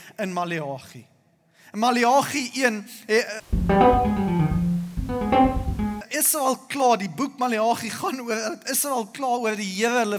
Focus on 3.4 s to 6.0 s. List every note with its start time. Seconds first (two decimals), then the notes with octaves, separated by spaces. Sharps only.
3.53 G3
3.57 F3
3.69 G3
3.81 B3
3.92 B3
4.05 G#3
4.16 G3
4.28 F3
4.39 D#3
4.51 F3
4.97 C4
5.09 B3
5.21 G#3
5.32 C4
5.44 C4
5.55 B3
5.68 B3
5.79 G#3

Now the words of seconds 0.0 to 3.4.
in Maleagi. Maleagi 1 eh,